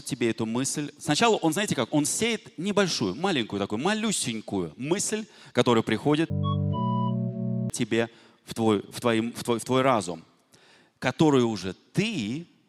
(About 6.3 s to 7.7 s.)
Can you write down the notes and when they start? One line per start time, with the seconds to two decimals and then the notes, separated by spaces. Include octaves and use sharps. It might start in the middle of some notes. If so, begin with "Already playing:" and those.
Already playing: G2 D3 G3
6.44 C#6
6.72 B2 F#3 A3 B5
7.30 B2 F#3 A3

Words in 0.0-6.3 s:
тебе эту мысль. Сначала он, знаете как, он сеет небольшую, маленькую такую, малюсенькую мысль, которая приходит